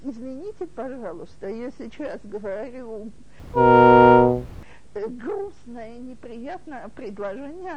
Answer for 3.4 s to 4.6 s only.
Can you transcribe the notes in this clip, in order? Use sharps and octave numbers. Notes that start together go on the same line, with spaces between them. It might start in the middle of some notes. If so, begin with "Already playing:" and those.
B2 A#4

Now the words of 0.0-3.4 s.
извините, пожалуйста, я сейчас говорю